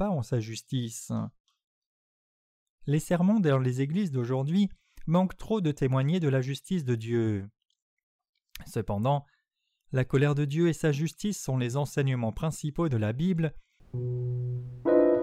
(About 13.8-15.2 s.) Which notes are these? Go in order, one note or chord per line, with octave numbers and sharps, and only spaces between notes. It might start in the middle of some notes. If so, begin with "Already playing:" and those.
B2
D4 E4 F4 B4 C5 D#5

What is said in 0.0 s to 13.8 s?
pas en sa justice. Les sermons dans les églises d'aujourd'hui manquent trop de témoigner de la justice de Dieu. Cependant, la colère de Dieu et sa justice sont les enseignements principaux de la Bible,